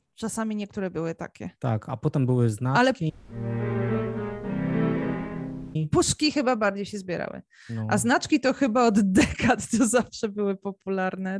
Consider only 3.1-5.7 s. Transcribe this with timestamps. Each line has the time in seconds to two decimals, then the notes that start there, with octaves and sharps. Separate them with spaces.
3.30 A#2 G3
3.59 G#3
3.87 A3
4.16 G#3 A#3
4.44 C3 E3 G3 G#3 A#3
4.72 A3
5.01 G#3